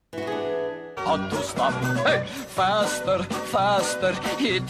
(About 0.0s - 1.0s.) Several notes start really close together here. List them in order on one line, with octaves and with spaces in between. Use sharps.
E3 F#4 B3 G#4 D4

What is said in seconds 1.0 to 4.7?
hard to stop. Hey, faster, faster, it